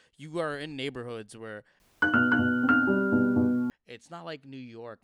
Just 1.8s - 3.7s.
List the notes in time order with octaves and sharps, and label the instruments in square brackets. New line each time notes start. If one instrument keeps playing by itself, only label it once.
[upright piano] F#6
B2 F6
F#6
B2
C4
F6
G3
B2
B2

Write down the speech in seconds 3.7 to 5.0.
it's not like New York.